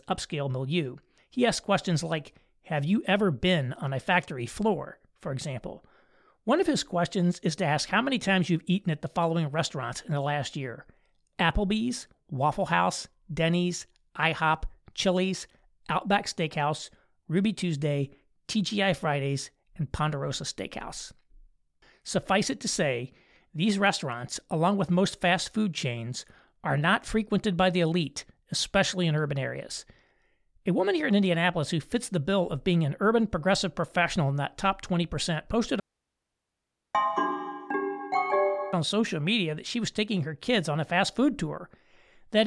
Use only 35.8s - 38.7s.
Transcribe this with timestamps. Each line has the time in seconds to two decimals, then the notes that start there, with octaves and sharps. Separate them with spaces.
36.95 E5 G#5 C6 D#6
37.16 D4 F#4 C6 D6
37.70 D4 G4
38.12 F#5 G5 C#6 D#6
38.30 G4 D5 G#5